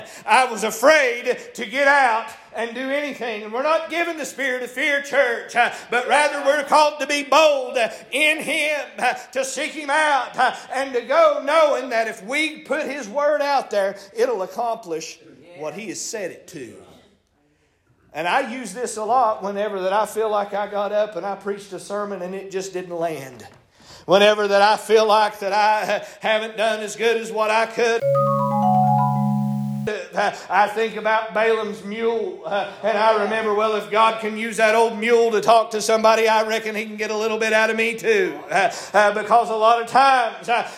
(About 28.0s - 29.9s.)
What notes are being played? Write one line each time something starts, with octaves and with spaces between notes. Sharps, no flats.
C#3 C#5
D#6
G#3
C#6
G#3
B5
G#3 G#5
F#5
C#3
F#5
C#3 G#5
C#3 B5
G#3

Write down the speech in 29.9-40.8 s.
have, I think about Balaam's mule. And I remember, well, if God can use that old mule to talk to somebody, I reckon he can get a little bit out of me too. Because a lot of times